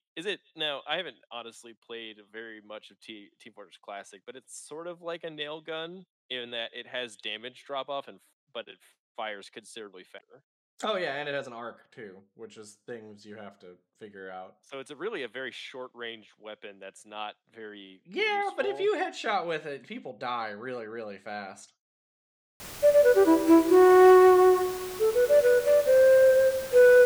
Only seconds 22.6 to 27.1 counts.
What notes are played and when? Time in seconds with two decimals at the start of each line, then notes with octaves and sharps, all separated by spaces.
22.83 D5
22.93 D5
23.04 B4
23.15 G4
23.26 E4
23.47 E4
23.69 F#4
25.00 A4
25.14 B4
25.29 D5
25.43 B4
25.65 D5
25.86 C5
26.73 B4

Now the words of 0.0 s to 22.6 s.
is it now? I haven't honestly played very much of T Team Fortress Classic, but it's sort of like a nail gun in that it has damage drop off and but it fires considerably faster. Oh yeah, and it has an arc too, which is things you have to figure out. So it's a really a very short range weapon that's not very Yeah, but if you headshot with it, people die really, really fast.